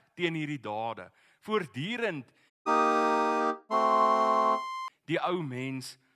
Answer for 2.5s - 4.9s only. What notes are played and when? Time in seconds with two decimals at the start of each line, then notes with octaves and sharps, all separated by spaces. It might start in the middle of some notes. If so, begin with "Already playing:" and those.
2.66 A#3 D#4 G4 D#6
3.70 A3 C4 F#4 C6